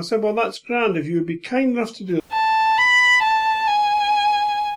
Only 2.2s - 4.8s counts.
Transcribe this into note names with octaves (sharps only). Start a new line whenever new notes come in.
A5
B5
A5
G#5